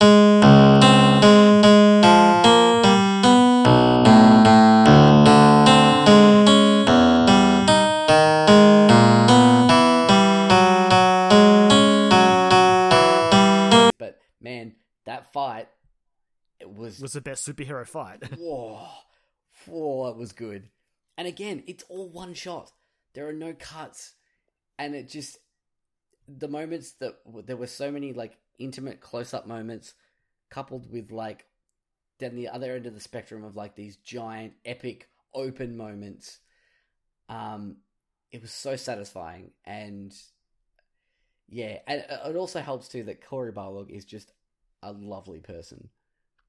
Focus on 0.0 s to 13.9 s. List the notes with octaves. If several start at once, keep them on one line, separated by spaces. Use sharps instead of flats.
G#3
C#2
C4
G#3
G#3
F3
A#3
G3
B3
B1
A2
A2
D2
D3
C4
G#3
C#4
E2
G3
D#4
D#3
G#3
A#2
B3
E3
G3
F#3
F#3
G#3
C#4
F#3
F#3
E3
G3
A#3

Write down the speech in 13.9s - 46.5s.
but man, that fight it was was the best superhero fight. Whoa, whoa, it was good. And again, it's all one shot. There are no cuts, and it just the moments that there were so many like intimate close up moments, coupled with like then the other end of the spectrum of like these giant epic open moments. Um, it was so satisfying, and yeah, and it also helps too that Cory Barlog is just a lovely person.